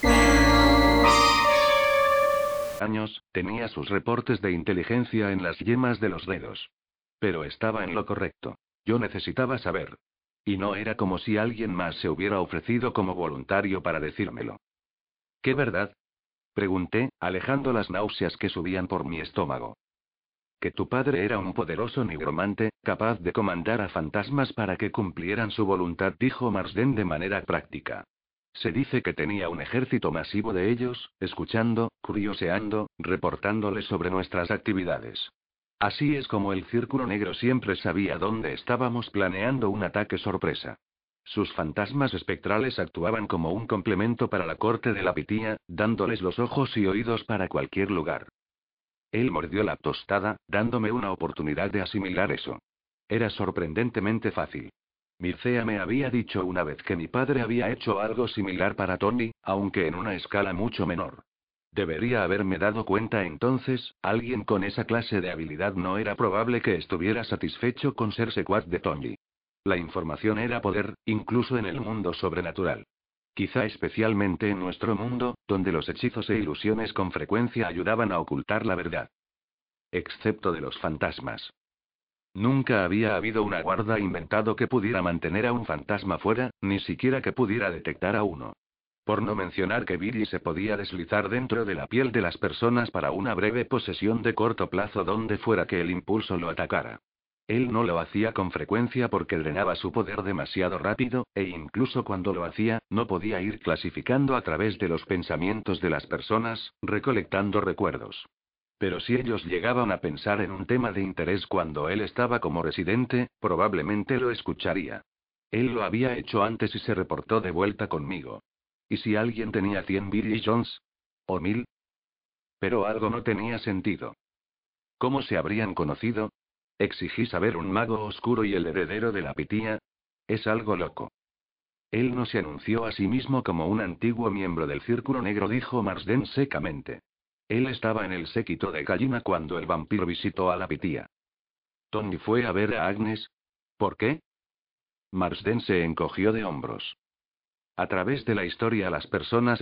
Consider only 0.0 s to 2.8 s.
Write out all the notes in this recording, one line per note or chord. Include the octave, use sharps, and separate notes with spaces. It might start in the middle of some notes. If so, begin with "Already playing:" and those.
A1 A#3 C#4 D4 B6 C7
A#5 C6 D6 D#6
C#5 D5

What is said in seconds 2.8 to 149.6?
años, tenía sus reportes de inteligencia en las yemas de los dedos. Pero estaba en lo correcto. Yo necesitaba saber. Y no era como si alguien más se hubiera ofrecido como voluntario para decírmelo. ¿Qué verdad? Pregunté, alejando las náuseas que subían por mi estómago. Que tu padre era un poderoso nigromante, capaz de comandar a fantasmas para que cumplieran su voluntad, dijo Marsden de manera práctica. Se dice que tenía un ejército masivo de ellos, escuchando, curioseando, reportándole sobre nuestras actividades. Así es como el Círculo Negro siempre sabía dónde estábamos planeando un ataque sorpresa. Sus fantasmas espectrales actuaban como un complemento para la corte de la pitía, dándoles los ojos y oídos para cualquier lugar. Él mordió la tostada, dándome una oportunidad de asimilar eso. Era sorprendentemente fácil. Mircea me había dicho una vez que mi padre había hecho algo similar para Tony, aunque en una escala mucho menor. Debería haberme dado cuenta entonces, alguien con esa clase de habilidad no era probable que estuviera satisfecho con ser secuaz de Tony. La información era poder, incluso en el mundo sobrenatural. Quizá especialmente en nuestro mundo, donde los hechizos e ilusiones con frecuencia ayudaban a ocultar la verdad. Excepto de los fantasmas. Nunca había habido una guarda inventado que pudiera mantener a un fantasma fuera, ni siquiera que pudiera detectar a uno. Por no mencionar que Billy se podía deslizar dentro de la piel de las personas para una breve posesión de corto plazo donde fuera que el impulso lo atacara. Él no lo hacía con frecuencia porque drenaba su poder demasiado rápido, e incluso cuando lo hacía, no podía ir clasificando a través de los pensamientos de las personas, recolectando recuerdos. Pero si ellos llegaban a pensar en un tema de interés cuando él estaba como residente, probablemente lo escucharía. Él lo había hecho antes y se reportó de vuelta conmigo. ¿Y si alguien tenía 100 Billy Jones? ¿O mil? Pero algo no tenía sentido. ¿Cómo se habrían conocido? Exigí saber un mago oscuro y el heredero de la pitía. Es algo loco. Él no se anunció a sí mismo como un antiguo miembro del Círculo Negro, dijo Marsden secamente. Él estaba en el séquito de Gallina cuando el vampiro visitó a la pitía. Tony fue a ver a Agnes. ¿Por qué? Marsden se encogió de hombros. A través de la historia las personas